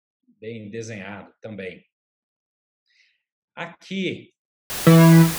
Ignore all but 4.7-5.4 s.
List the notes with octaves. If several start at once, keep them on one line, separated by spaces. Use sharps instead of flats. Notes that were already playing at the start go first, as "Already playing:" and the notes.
E3